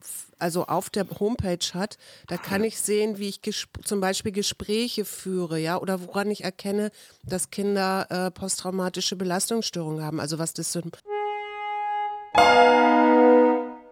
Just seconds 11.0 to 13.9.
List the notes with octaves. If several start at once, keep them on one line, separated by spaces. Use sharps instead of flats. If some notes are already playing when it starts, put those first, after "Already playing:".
G#4
B3 D#4 F5 G#5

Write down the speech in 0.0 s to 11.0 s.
also auf der Homepage hat. Da kann ich sehen, wie ich zum Beispiel Gespräche führe, ja, oder woran ich erkenne, dass Kinder äh, posttraumatische Belastungsstörungen haben, also was das